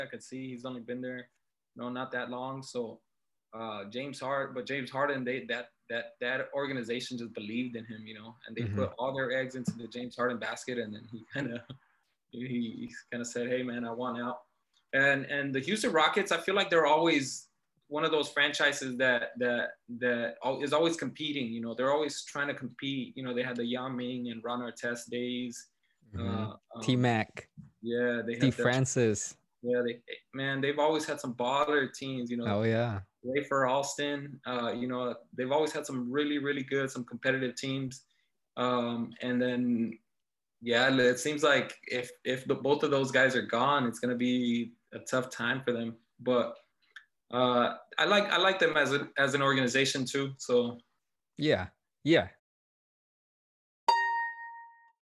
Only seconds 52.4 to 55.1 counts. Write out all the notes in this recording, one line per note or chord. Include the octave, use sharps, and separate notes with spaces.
A#5